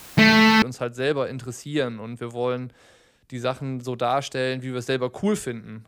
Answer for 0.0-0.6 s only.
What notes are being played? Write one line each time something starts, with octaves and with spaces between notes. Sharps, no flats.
A3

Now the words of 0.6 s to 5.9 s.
uns halt selber interessieren. Und wir wollen die Sachen so darstellen, wie wir es selber cool finden.